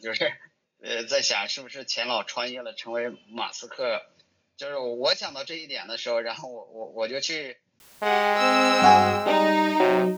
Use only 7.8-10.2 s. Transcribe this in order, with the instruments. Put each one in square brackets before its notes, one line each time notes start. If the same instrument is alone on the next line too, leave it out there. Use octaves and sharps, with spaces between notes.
[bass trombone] G#3 [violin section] G4 G#4 F#5
[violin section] C4 G5 E6
[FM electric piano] G2 F#4 G#4
[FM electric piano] G3 [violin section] D#4
[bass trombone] C3 [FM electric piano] F#3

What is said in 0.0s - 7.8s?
就是呃，在想是不是钱老穿越了，成为马斯克。就是我想到这一点的时候，然后我我我就去